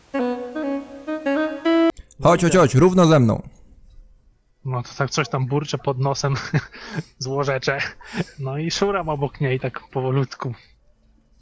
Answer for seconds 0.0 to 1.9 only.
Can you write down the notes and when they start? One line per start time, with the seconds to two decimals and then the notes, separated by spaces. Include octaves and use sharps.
0.14 C#4
0.20 B3
0.55 D#4
0.63 C#4
1.07 D#4
1.26 C#4
1.36 D#4
1.65 E4